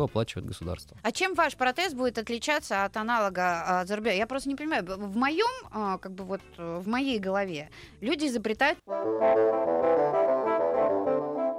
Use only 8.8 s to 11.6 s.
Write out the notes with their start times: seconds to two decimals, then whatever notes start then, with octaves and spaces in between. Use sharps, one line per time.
8.88 G3 E4
9.04 A2
9.19 A3 C4 E4
9.36 A2
9.51 A3 C4 E4
9.66 E2
9.82 C3 E3 C4
9.97 D3
10.12 G3 E4
10.28 C3
10.43 A3 E4
10.59 E2
10.74 D3 A3 C4
10.90 G2
11.05 D3 C4
11.21 D3
11.36 C4 E4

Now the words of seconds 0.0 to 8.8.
оплачивает государство. А чем ваш протез будет отличаться от аналога а, зарубежного? Я просто не понимаю. В моем, а, как бы вот э, в моей голове, люди изобретают